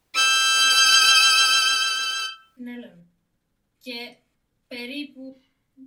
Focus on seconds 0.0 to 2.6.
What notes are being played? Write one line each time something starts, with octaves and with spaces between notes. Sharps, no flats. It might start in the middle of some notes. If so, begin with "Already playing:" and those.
E6 G6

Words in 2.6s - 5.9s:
την Έλλον. Και περίπου